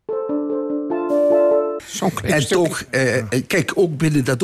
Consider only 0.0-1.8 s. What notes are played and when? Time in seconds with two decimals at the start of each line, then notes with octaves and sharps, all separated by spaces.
0.09 A4 C5
0.29 D4
0.50 A4 C5
0.70 D4
0.90 F4 A4 E5 A5
1.10 D4 D5
1.30 F4 A4 E5 A5
1.51 A4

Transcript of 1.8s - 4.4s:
zo'n En toch, eh, kijk, ook binnen dat